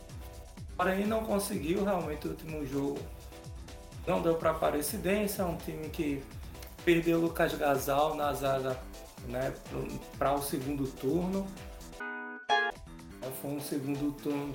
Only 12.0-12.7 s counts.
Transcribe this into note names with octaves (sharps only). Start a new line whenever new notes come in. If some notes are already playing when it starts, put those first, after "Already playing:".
Already playing: B3 D#4 G#4 F#5
A#3 F4 G#4 G#5